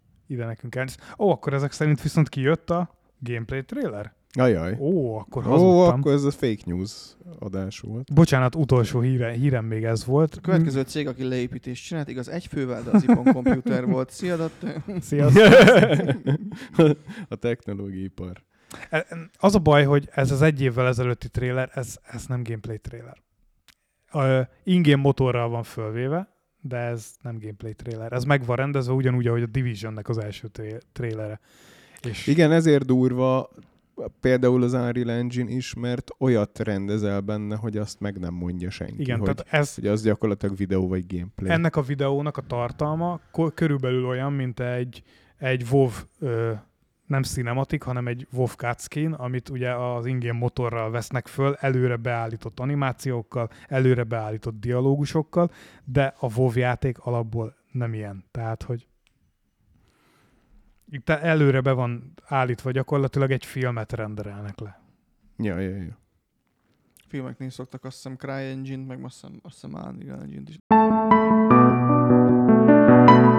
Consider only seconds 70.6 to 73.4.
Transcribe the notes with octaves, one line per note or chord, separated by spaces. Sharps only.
A3 A5
A3
A3 B5
A3
B2 D6
B2
D4
B2
B2
A3
D4
B2
A3 B5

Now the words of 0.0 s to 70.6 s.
ide nekünk el. Ó, akkor ezek szerint viszont kijött a gameplay trailer? Ajaj. Ó, akkor Ó, hazudtam. akkor ez a fake news adás volt. Bocsánat, utolsó híre, hírem még ez volt. A következő cég, aki leépítést csinált, igaz egy fővel, de az Ipon Computer volt. Szia, Datte. Sziasztok! a technológiaipar. E- Az a baj, hogy ez az egy évvel ezelőtti trailer, ez, ez nem gameplay trailer. Uh, ingame motorral van fölvéve, de ez nem gameplay trailer. Ez meg van rendezve ugyanúgy, ahogy a Divisionnek az első tra- trailere. És Igen, ezért durva például az Unreal Engine is, mert olyat rendezel benne, hogy azt meg nem mondja senki, igen, hogy, tehát ez, hogy az gyakorlatilag videó vagy gameplay. ennek a videónak a tartalma körülbelül olyan, mint egy, egy WoW ö, nem cinematik, hanem egy WoW cutscene, amit ugye az ingame motorral vesznek föl, előre beállított animációkkal, előre beállított dialógusokkal, de a WoW játék alapból nem ilyen. Tehát, hogy itt előre be van állítva gyakorlatilag egy filmet renderelnek le. Ja, ja, ja. Filmeknél szoktak azt hiszem CryEngine-t, meg azt hiszem, azt hiszem Unreal is.